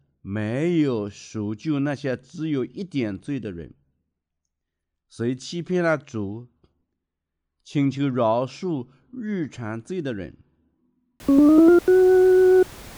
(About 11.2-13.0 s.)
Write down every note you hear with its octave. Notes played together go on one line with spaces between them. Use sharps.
C#4
D4
D#4
E4
F4
F#4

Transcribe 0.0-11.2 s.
没有赎救那些只有一点罪的人。谁欺骗了主，请求饶恕日常罪的人，